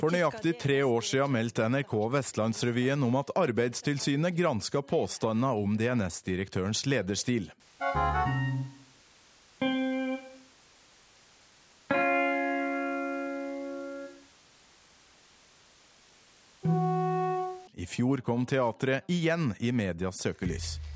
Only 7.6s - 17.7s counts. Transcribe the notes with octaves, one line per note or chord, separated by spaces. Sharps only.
C#4 F5 F#5
D2 C4 F4 G#4
F#4 A4 F#5
C3 C4 C#4 A#5
C4
C#4 F4
E3 F#4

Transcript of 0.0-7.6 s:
For nøyaktig tre år siden meldte NRK Vestlandsrevyen om at Arbeidstilsynet granska påstandene om DNS-direktørens lederstil.